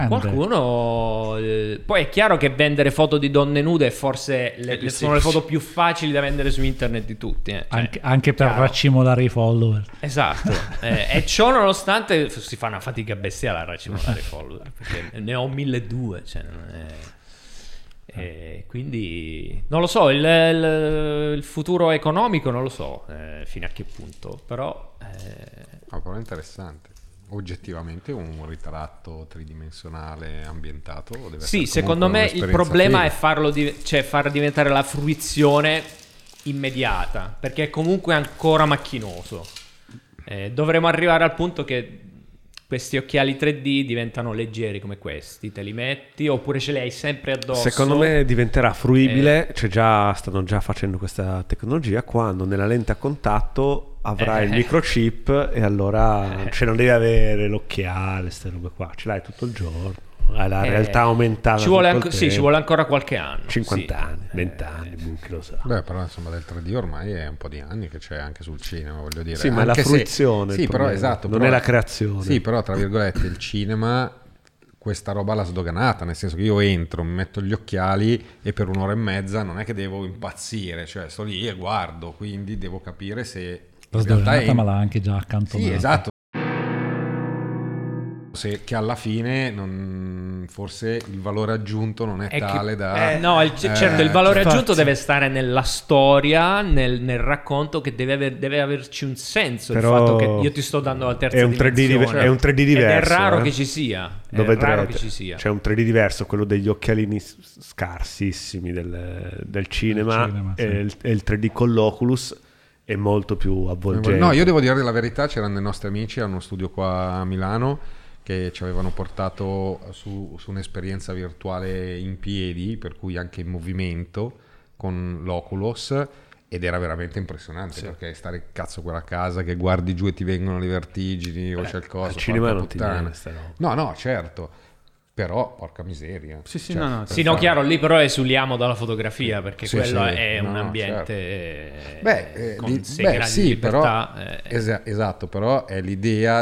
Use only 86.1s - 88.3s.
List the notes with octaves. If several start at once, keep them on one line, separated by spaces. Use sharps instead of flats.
B2 D#3 E3 F#3 A#3 B3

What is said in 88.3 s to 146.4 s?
se, che alla fine non- forse il valore aggiunto non è, È che- tale da... eh, no, il- Eh, certo, il valore aggiunto deve stare nella storia, nel, nel racconto, che deve, aver- deve averci un senso. Però il fatto che io ti sto dando la terza è un 3D dimensione. è un 3D Ed diverso, è raro eh. che ci sia. È Lo raro vedrete. che ci sia. C'è un 3D diverso, quello degli occhialini scarsissimi del, del cinema, cinema, e, sì. il, e il 3D con l'Oculus. È molto più avvolgente. No, io devo dire la verità, c'erano dei nostri amici a uno studio qua a Milano che ci avevano portato su, su un'esperienza virtuale in piedi, per cui anche in movimento con l'Oculus ed era veramente impressionante perché stare cazzo quella casa che guardi giù e ti vengono le vertigini o c'è il coso al cinema non ti puttana. viene sta roba. no no certo però porca miseria Sì, sì, Cioè, no, no, Sì, no, fare- chiaro, lì però esuliamo dalla fotografia perché Sì, quello sì, è no, un ambiente certo. eh, Beh, eh, con di- sei beh, sì, libertà. però, eh, esa- esatto, però è l'idea